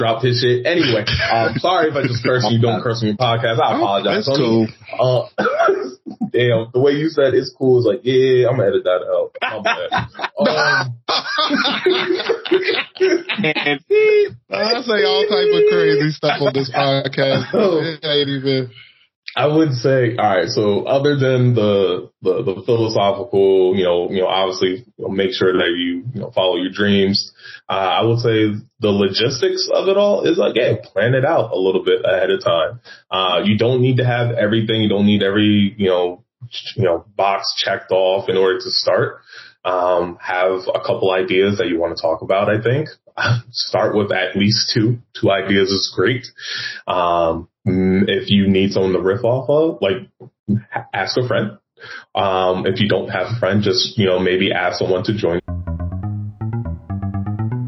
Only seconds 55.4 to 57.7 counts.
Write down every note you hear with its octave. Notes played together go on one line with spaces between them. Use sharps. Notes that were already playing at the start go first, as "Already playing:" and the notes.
F2
E2
F2
F#2
G#2
A2
A#2
E2
G2
G2
G2
G#2
A2
B2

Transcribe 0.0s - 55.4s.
dropped his shit. Anyway, um, sorry if I just curse you don't curse on your podcast. I apologize. That's cool. Uh, damn, the way you said it's cool is like, yeah, I'm gonna edit that out. My bad. Um, I say all type of crazy stuff on this podcast. It ain't even. I would say, all right. So other than the the, the philosophical, you know, you know, obviously, you know, make sure that you you know follow your dreams. Uh, I would say the logistics of it all is like, yeah, plan it out a little bit ahead of time. Uh, you don't need to have everything. You don't need every you know you know box checked off in order to start. Um, have a couple ideas that you want to talk about. I think start with at least two. Two ideas is great. Um, if you need someone to riff off of, like ask a friend. Um, if you don't have a friend, just, you know, maybe ask someone to join